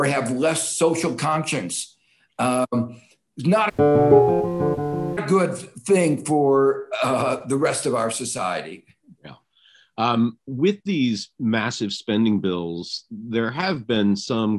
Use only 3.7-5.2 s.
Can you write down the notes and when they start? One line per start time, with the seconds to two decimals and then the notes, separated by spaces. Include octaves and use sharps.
3.79 D3
3.95 B2
4.11 G#4
4.28 F3
4.43 F3
4.60 D3
4.77 D3
4.93 F3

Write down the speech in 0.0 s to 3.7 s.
have less social conscience um, not